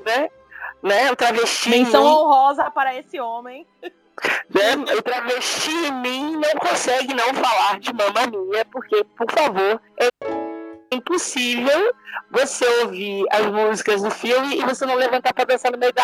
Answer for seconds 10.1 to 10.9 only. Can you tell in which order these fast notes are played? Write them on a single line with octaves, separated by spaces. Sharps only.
C#5 A4 E4 G#5 D5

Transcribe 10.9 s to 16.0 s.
impossível você ouvir as músicas do filme e você não levantar para dançar no meio da